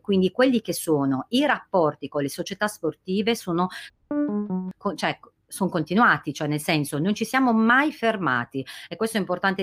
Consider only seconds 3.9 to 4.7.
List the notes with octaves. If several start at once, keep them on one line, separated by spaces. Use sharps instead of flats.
D4
G#3
F#3